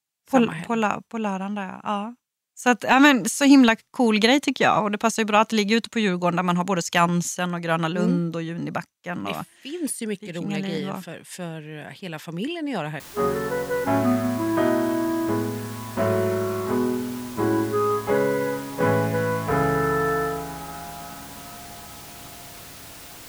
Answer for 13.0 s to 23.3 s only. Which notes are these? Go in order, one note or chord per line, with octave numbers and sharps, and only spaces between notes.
D#2 C#3 F#3 G#4
A4
B4
B4
A2 F#3 A3 C#4
B3
B3
E4
B2 A3 D#4 F#4
A2 G#3 B3
G#2 F#3 A3 E4 F#4 A4
B2 G#3 B3
A2 G#3 C#4 E4 F#4
G#4
C#3 G#3 C#4 G#4 B4
A2 E3 G#3 C#4 B4
B4
C#2 C#3 E3 A4